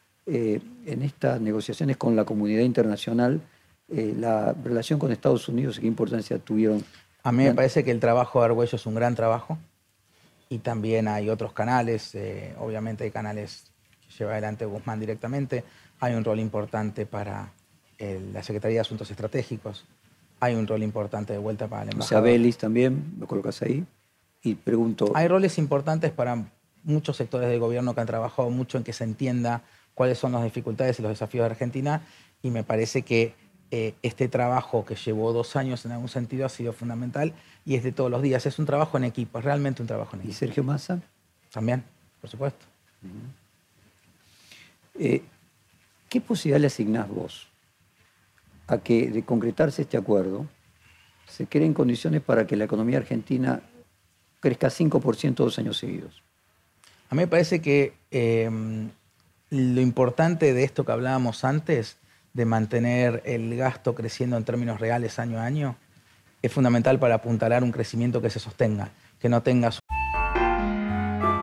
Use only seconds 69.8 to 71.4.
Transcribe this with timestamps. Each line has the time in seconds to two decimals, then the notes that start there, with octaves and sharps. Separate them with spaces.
69.90 C2 A5
70.14 G1 F2
70.35 A#1 F4 G5
70.58 G#3
70.89 F#2 F#5
71.21 F3 E5 D6